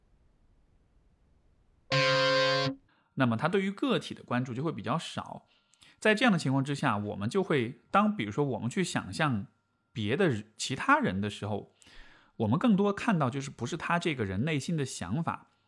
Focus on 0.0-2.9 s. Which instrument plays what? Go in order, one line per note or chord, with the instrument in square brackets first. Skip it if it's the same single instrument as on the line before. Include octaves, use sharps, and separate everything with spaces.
[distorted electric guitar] C#3 [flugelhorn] C5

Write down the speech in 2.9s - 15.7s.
那么他对于个体的关注就会比较少。在这样的情况之下，我们就会当比如说我们去想象别的其他人的时候，我们更多看到就是不是他这个人内心的想法，